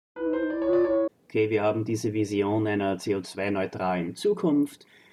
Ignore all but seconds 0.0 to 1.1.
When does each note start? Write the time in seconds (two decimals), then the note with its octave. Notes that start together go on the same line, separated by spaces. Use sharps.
0.16 E4 B4
0.25 D#4
0.33 E4 C5
0.42 D#4
0.50 E4 D5
0.62 C#5
0.67 F4
0.73 D5
0.84 E4 C#5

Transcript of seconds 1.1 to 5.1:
okay, wir haben diese Vision einer CO2-neutralen Zukunft.